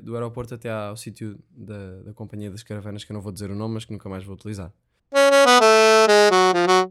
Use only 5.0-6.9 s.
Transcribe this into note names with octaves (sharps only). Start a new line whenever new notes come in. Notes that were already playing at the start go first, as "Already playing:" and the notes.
C#4
C#4
B3
A3
G#3
F#3
F3
F#3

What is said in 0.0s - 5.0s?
do aeroporto até ao sítio da, da companhia das caravanas, que eu não vou dizer o nome, mas que nunca mais vou utilizar.